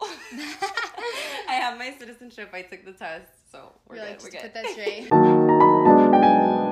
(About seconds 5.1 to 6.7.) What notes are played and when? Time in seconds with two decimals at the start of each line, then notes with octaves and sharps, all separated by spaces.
5.11 D#3 F#3 A#3 A5
5.49 A#5
5.60 B5
5.85 B2 G#3 B3 D4 A5
6.13 G5
6.23 G#5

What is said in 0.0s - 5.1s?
I have my citizenship. I took the test, so we're You're good. like, we're just good. put that straight.